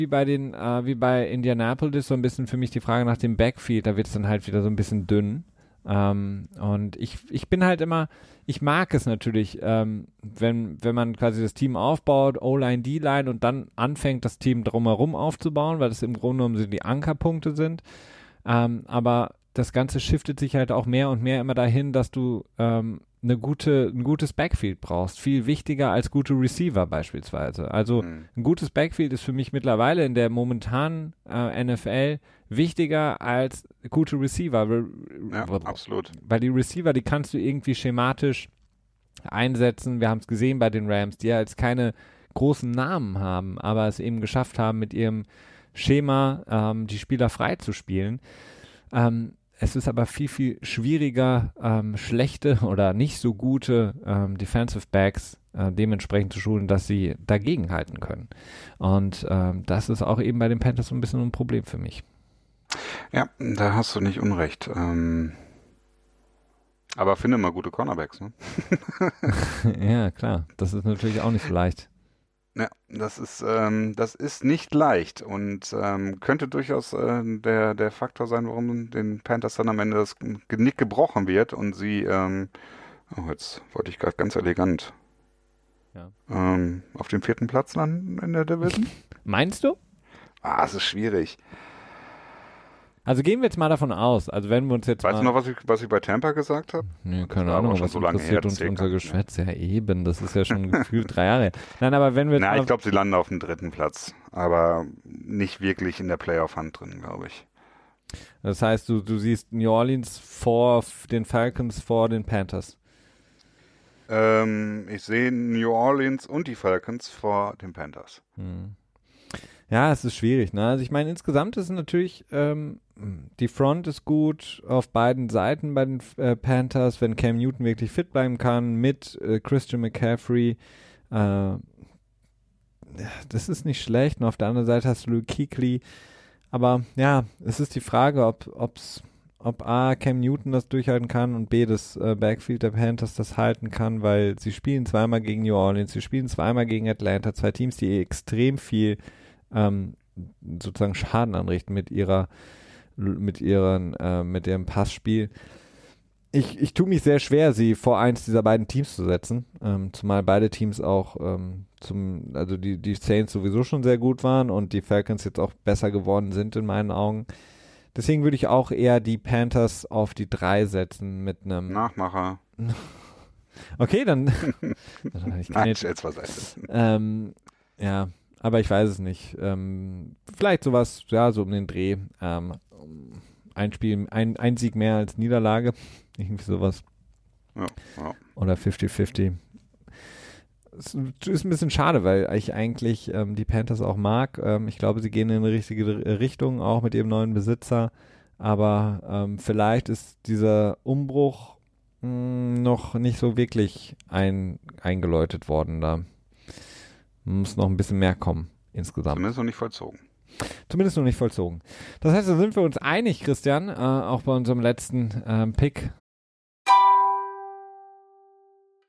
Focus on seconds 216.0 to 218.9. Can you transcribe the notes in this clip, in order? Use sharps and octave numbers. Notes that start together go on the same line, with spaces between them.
G4 G5 B5 D6